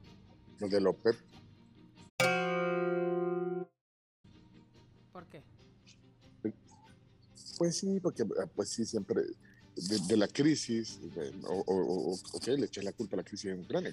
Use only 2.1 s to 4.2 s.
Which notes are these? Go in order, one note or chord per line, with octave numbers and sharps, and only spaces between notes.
F3 F#4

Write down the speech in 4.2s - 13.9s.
¿Por qué? Pues sí, porque eh, pues sí, siempre de, de la crisis, o, o- o- ok, le echas la culpa a la crisis en Ucrania.